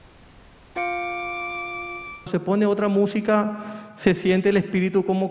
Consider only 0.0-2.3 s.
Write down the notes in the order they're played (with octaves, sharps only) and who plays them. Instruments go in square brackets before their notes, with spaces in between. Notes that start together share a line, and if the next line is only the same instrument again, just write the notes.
[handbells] F4 F5 C#7 [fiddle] D6